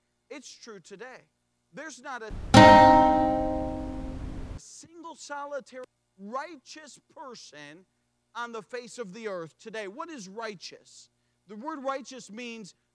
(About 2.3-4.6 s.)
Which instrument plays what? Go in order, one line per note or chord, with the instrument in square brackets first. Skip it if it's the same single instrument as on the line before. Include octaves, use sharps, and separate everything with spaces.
[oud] C4 D#4